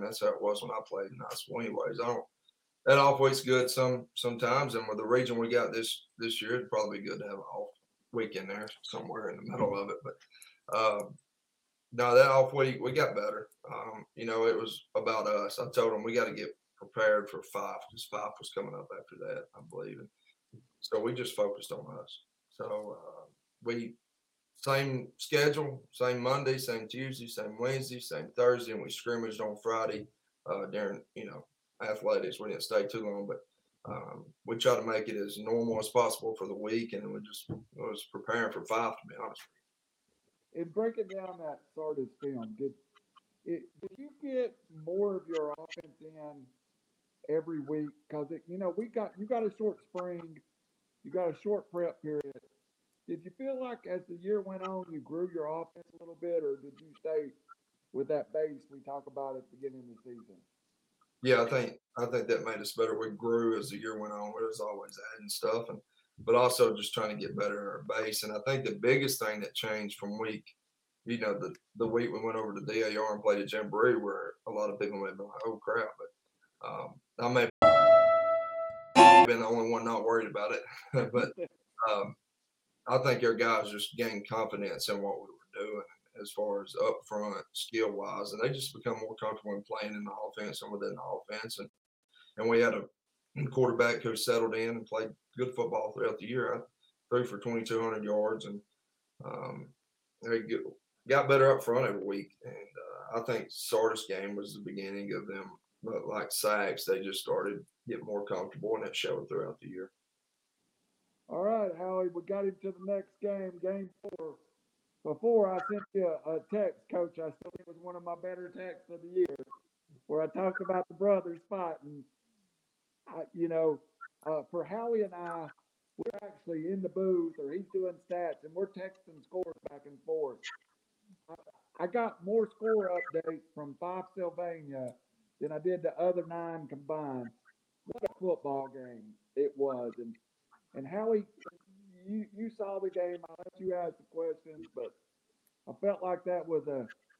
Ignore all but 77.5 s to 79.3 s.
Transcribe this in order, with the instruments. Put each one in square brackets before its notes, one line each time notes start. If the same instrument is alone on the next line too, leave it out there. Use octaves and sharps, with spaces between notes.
[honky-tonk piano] E5
[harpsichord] C4 C#4 F4 [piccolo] A5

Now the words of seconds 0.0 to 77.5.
That's how it was when I played in high school. Anyways, I don't. That off week's good some sometimes, and with the region we got this this year, it'd probably be good to have an off week in there somewhere in the middle of it. But um, no, that off week we got better. Um, you know, it was about us. I told them we got to get prepared for Fyffe because Fyffe was coming up after that, I believe. And so we just focused on us. So uh, we same schedule, same Monday, same Tuesday, same Wednesday, same Thursday, and we scrimmaged on Friday uh, during you know athletics. We didn't stay too long, but um, we try to make it as normal as possible for the week, and we just was preparing for Fyffe to be honest. with you, In breaking down that Sardis film, did it, did you get more of your offense in every week? Because you know we got you got a short spring you got a short prep period. Did you feel like as the year went on, you grew your offense a little bit, or did you stay with that base we talk about at the beginning of the season? Yeah, I think I think that made us better. We grew as the year went on. We was always adding stuff, and but also just trying to get better at our base. And I think the biggest thing that changed from week, you know, the the week we went over to DAR and played at Jamboree, where a lot of people may have been like, "Oh crap," but um, I may have